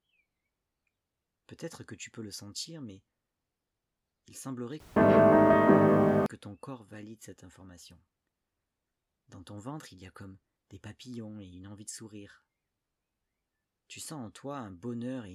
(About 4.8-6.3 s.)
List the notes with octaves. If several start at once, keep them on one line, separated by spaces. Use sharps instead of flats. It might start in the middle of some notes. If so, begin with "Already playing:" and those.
A1 G#2 D#3 G3 A3 B3
A3
D#4
D#4
A1 G#2 D#3 G3 B3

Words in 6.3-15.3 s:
que ton corps valide cette information. Dans ton ventre, il y a comme des papillons et une envie de sourire. Tu sens en toi un bonheur et